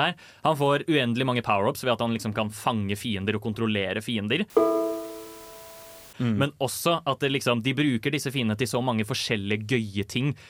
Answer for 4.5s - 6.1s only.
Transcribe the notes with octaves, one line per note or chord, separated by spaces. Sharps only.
E4 A4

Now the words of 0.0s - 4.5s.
der. Han får uendelig mange power-ups ved at han liksom kan fange fiender og kontrollere fiender.